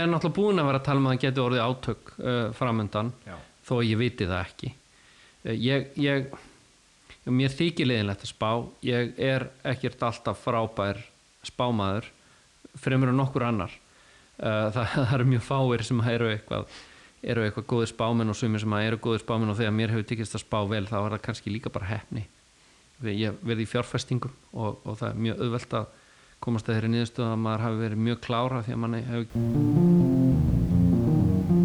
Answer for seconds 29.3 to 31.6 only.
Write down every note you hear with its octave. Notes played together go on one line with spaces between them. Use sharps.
A#2
D3
F3
C3
D#2
A#1
F2
A#2
D#3
F#2
F3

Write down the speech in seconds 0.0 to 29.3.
er náttúrulega búin að vera að tala um að það getur orðið átök uh, framöndan þó ég viti það ekki. Uh, ég, ég mér þykir leiðinlegt að spá. Ég er ekkert alltaf frábær spámaður fremur en nokkur annar. Uh, það, það eru mjög fáir sem eru eitthvað eru eitthvað góðir spámenn og sumir sem eru góðir spámenn og þegar mér hefur tekist að spá vel þá er það kannski líka bara hefni ég verði í fjárfestingum og, og það er mjög auðvelt að komast að þeirri niðurstöðu að maður hafi verið mjög klára því að mann hefur